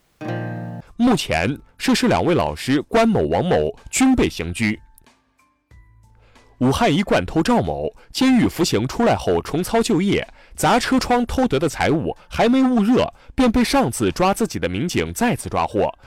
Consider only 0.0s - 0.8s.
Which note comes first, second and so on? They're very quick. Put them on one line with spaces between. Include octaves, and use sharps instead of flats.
D#3 A#2 F3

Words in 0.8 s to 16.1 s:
目前，涉事两位老师关某、王某均被刑拘。武汉一惯偷赵某，监狱服刑出来后重操旧业，砸车窗偷得的财物还没捂热，便被上次抓自己的民警再次抓获。